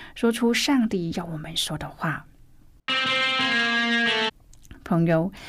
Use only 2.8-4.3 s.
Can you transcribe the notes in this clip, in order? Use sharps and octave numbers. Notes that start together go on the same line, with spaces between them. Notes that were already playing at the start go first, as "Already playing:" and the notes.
C4
C4
A#3
A3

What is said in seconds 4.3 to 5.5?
朋友，